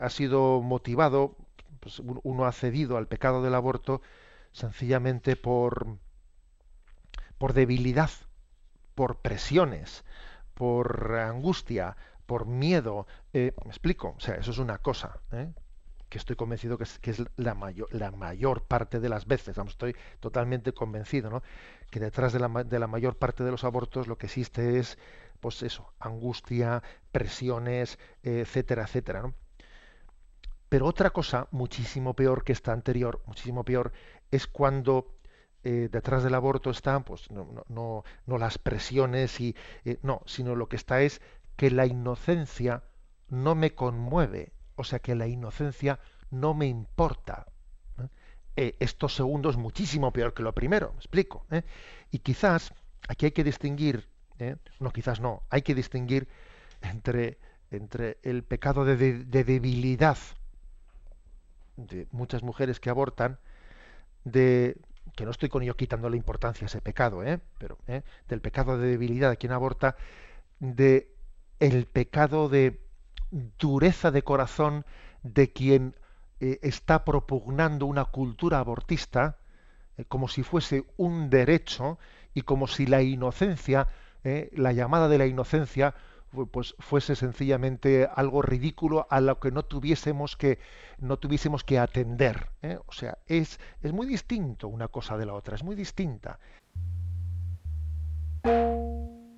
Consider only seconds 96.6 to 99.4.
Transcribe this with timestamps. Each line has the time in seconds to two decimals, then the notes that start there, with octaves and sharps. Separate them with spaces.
96.75 F2
97.65 D#2
98.44 C#2 A#3 A#4 F5